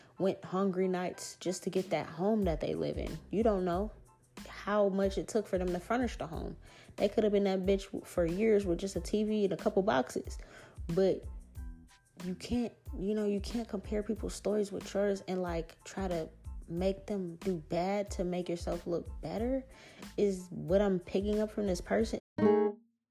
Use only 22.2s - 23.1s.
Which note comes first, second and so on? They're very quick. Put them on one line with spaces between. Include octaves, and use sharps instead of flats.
D#4 A3 G#4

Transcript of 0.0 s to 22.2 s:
went hungry nights just to get that home that they live in. You don't know how much it took for them to furnish the home. They could have been that bitch for years with just a TV and a couple boxes. But you can't, you know, you can't compare people's stories with yours and like try to make them do bad to make yourself look better is what I'm picking up from this person.